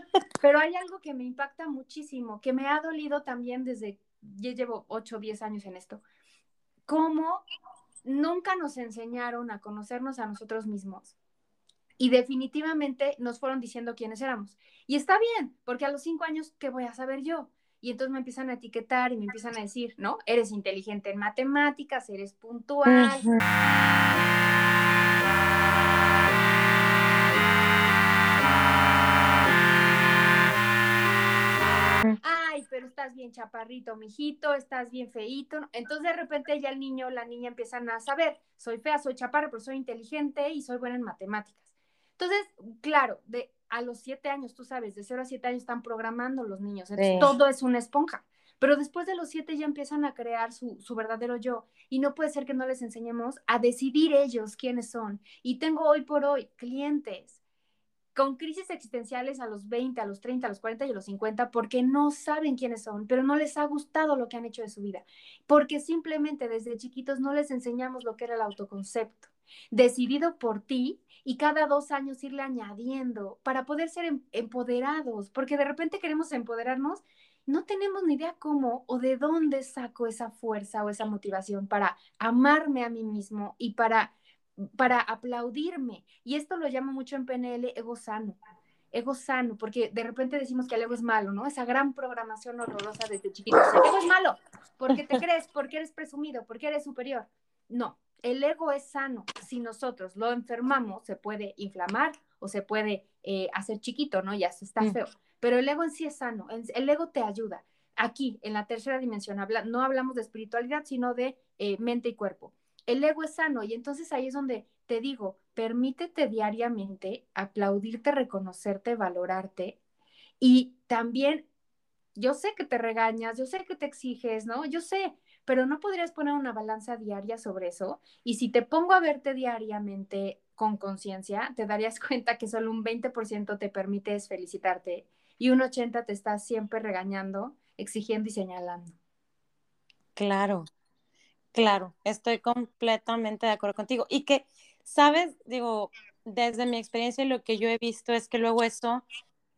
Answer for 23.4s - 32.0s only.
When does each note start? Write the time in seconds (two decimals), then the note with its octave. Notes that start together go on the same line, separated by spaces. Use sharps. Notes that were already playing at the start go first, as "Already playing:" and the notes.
Already playing: G#2 F3 G#3
23.61 C#4
24.14 A#2 F3 G#3 F4
25.20 F2 D#3 G3
25.73 F4
26.26 A#2 F3 G#3 G4
27.32 G2 F3 G#3 G#4
27.86 G4
28.38 F2 C#3 G3 C#4
29.45 C3 F3 G#3 F4
29.98 F4
30.51 A#2 G#3 F4
31.04 G4
31.57 F2 C#3 G#3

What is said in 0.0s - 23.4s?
Pero hay algo que me impacta muchísimo, que me ha dolido también desde, yo llevo 8 o 10 años en esto, cómo nunca nos enseñaron a conocernos a nosotros mismos y definitivamente nos fueron diciendo quiénes éramos. Y está bien, porque a los cinco años, ¿qué voy a saber yo? Y entonces me empiezan a etiquetar y me empiezan a decir, ¿no? Eres inteligente en matemáticas, eres puntual,